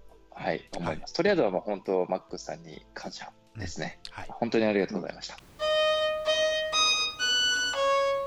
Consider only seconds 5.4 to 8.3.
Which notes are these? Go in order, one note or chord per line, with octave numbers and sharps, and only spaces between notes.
D#5
D#5
D#6
F#6
C#5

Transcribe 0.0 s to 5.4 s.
はい、思います。とりあえずはもう本当、マックスさんに感謝ですね。はい。本当にありがとうございました。